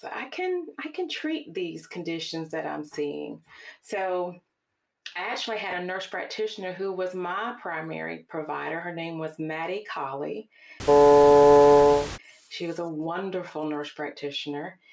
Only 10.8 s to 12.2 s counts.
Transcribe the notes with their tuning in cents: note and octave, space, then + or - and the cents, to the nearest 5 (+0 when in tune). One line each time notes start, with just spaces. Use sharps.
D3 -30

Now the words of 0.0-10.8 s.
I can I can treat these conditions that I'm seeing. So I actually had a nurse practitioner who was my primary provider. Her name was Maddie Colley.